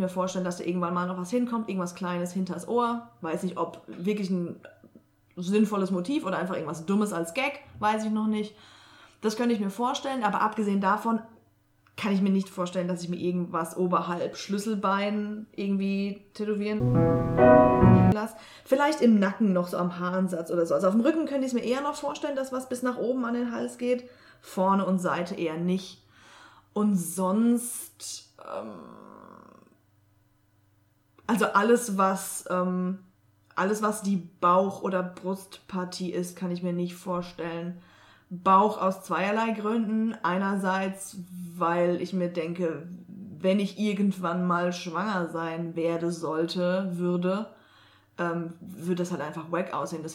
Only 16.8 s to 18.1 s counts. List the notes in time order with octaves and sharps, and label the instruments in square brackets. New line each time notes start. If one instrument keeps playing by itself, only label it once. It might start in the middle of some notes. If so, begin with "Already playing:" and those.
Already playing: [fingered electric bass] B2 [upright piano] B3 F#4
[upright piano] E3
B3 F#4 B4 D#5
[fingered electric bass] A#2 [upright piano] F#3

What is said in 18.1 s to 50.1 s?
lasse. Vielleicht im Nacken noch so am Haaransatz oder so. Also auf dem Rücken könnte ich es mir eher noch vorstellen, dass was bis nach oben an den Hals geht. Vorne und Seite eher nicht. Und sonst, ähm, also alles, was, ähm, alles, was die Bauch- oder Brustpartie ist, kann ich mir nicht vorstellen. Bauch aus zweierlei Gründen. Einerseits, weil ich mir denke, wenn ich irgendwann mal schwanger sein werde, sollte, würde, ähm, würde das halt einfach wack aussehen. Das